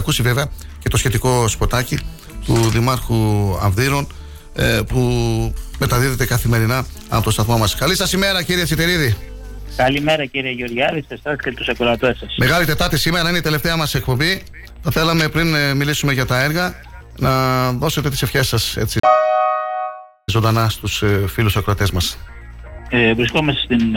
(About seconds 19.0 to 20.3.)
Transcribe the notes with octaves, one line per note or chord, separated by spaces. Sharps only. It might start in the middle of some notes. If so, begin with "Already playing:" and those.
D#5 F#5 C#6 D#6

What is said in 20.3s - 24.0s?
ζωντανά στους ε, φίλους ακροατές μας. Ε, βρισκόμαστε στην